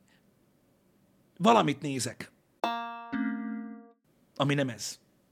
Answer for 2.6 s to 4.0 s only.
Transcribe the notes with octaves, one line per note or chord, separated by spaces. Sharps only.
A#3 E7
A3 C4 C#4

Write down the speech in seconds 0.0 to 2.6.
Valamit nézek,